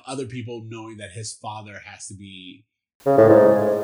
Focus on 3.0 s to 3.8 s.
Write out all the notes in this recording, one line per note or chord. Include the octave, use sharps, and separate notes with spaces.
C#3
A2
G#2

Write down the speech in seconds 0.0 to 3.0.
other people knowing that his father has to be